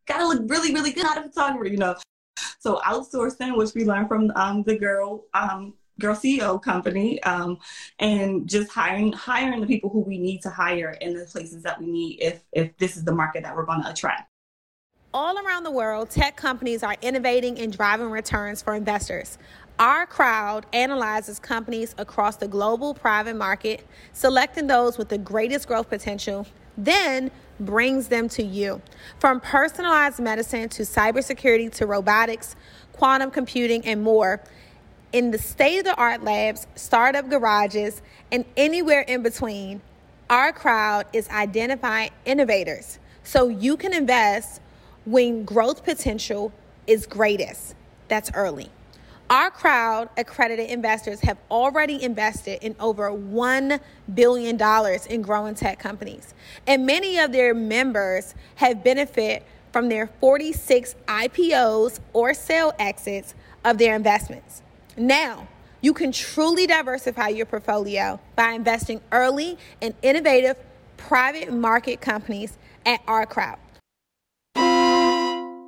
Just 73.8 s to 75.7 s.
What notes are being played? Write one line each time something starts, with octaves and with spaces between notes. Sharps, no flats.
C4 F4 B5